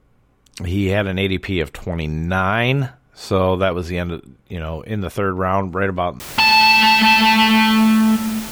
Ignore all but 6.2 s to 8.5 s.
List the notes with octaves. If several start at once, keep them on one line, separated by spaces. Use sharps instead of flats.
A3 A5